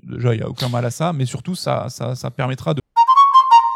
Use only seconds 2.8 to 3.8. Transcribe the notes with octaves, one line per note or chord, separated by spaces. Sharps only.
A#5
C6
C#6
C6
A#5